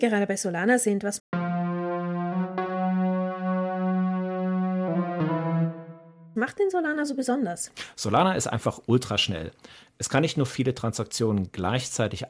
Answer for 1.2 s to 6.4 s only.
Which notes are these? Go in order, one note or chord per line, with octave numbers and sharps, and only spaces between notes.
F3
F#3
F#3
E3
F3
D#3
E3